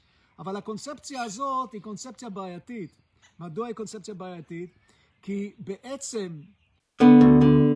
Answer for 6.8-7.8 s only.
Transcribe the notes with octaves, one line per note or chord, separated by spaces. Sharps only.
D3 B3
D2
D3